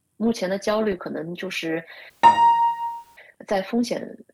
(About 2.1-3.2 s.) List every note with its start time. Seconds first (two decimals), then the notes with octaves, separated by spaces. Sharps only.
2.23 A#5